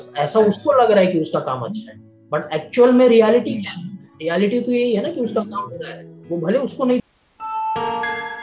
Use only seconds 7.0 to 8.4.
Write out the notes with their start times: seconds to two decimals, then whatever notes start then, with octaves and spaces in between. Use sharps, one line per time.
7.40 A5 E6
7.76 A#3
8.03 G#6 C7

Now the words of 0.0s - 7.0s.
ऐसा उसको लग रहा है कि उसका काम अच्छा है। बट एक्चुअल में रियलिटी क्या है? रियलिटी तो यही है ना कि उसका काम हो रहा है। वो भले उसको नहीं